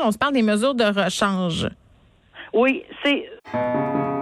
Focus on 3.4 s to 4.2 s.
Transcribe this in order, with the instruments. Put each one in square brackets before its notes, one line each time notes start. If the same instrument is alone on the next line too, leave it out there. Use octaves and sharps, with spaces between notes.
[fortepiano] B2
C#3
C#3